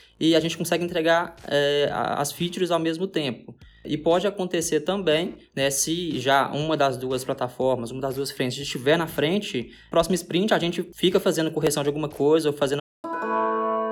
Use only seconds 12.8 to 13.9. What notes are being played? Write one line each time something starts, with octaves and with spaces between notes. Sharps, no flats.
E4
B4
A3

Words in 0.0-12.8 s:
e a gente consegue entregar é, as features ao mesmo tempo. E pode acontecer também, né, se já uma das duas plataformas, uma das duas frentes estiver na frente, próximo sprint a gente fica fazendo correção de alguma coisa ou fazendo